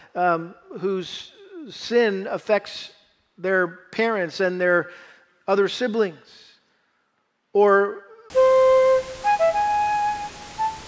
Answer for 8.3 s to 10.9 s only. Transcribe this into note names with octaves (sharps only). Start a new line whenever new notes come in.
C5
G#5
E5
G#5
A5